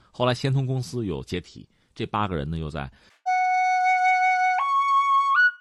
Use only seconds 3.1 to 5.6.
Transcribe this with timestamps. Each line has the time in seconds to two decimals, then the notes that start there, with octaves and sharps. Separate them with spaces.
3.26 F#5
4.59 C#6
5.35 F#6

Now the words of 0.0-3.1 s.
后来仙童公司又解体。这八个人呢，又在